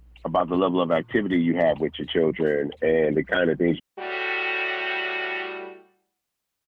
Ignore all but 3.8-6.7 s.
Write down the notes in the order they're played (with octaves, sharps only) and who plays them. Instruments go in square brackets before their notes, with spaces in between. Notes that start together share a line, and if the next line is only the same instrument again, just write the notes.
[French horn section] A2 G3 F#4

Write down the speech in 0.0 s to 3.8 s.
about the level of activity you have with your children and the kind of things